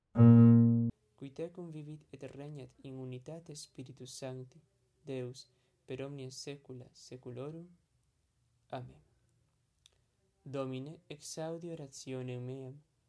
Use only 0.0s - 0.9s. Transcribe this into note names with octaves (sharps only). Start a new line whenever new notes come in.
A#2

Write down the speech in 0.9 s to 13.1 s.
cui tecum vivit et regnat in unitate Spiritus Sancti, Deus, per omnia saecula saeculorum. Amen. Domine, exaudi orationem meam,